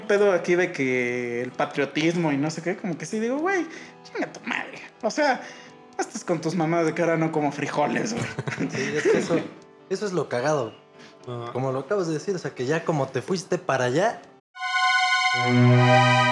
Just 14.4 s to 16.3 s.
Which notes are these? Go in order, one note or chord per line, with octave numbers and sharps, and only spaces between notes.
F#5 C6
B2
D#5 G5 B5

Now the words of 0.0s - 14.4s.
pedo aquí de que el patriotismo y no sé qué, como que sí digo, güey, chinga tu madre. O sea, no estés con tus mamás de que ahora no como frijoles, güey. Sí, es que eso, eso es lo cagado. Ajá. Como lo acabas de decir, o sea, que ya como te fuiste para allá,